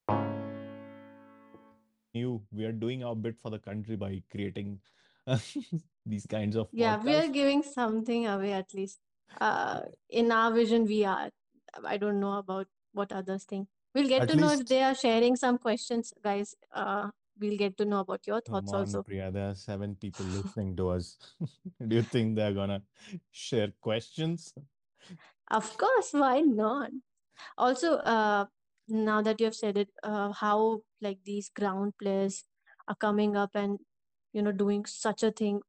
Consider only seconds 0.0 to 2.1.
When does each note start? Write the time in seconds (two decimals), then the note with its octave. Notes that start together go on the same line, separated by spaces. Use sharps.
0.09 G#2 C#3 A3 C#4 E4